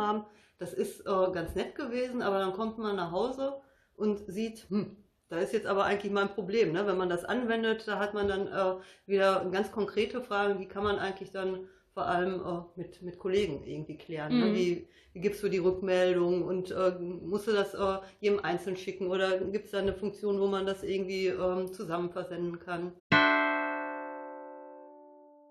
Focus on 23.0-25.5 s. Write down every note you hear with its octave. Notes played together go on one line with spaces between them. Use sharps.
D4 F#4 C5 E5